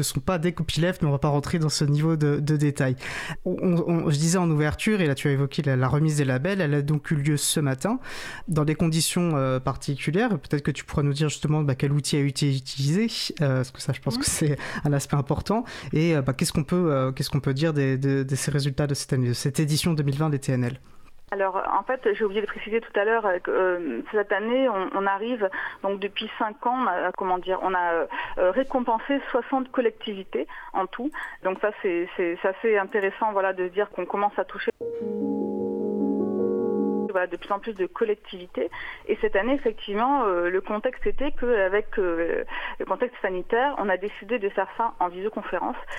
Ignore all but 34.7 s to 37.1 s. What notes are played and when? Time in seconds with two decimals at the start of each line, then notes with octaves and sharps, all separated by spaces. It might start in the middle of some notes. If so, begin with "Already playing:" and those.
34.81 A#4
35.01 G#3
35.20 C#4
35.41 F#4
35.60 A#4
35.79 G#3
36.00 C#4
36.20 F#4
36.39 A#4
36.59 G#3
36.78 C#4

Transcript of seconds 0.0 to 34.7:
sont pas des copylefts, mais on va pas rentrer dans ce niveau de, de détail. On, je disais en ouverture, et là tu as évoqué la, la remise des labels. Elle a donc eu lieu ce matin dans des conditions euh, particulières. Peut-être que tu pourras nous dire justement bah, quel outil a été utilisé, euh, parce que ça, je pense que c'est un aspect important. Et euh, bah, qu'est-ce qu'on peut, qu'est-ce qu'on peut dire de, ces résultats de cette année, de cette édition 2020 des TNL alors en fait, j'ai oublié de préciser tout à l'heure que euh, cette année, on, arrive donc depuis cinq ans, on a, comment dire, on a euh, récompensé 60 collectivités en tout. Donc ça c'est assez intéressant voilà de dire qu'on commence à toucher